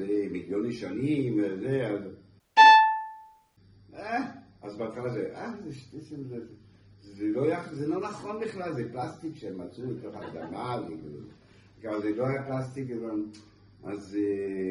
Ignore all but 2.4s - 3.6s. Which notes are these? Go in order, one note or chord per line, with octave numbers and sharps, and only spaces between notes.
A5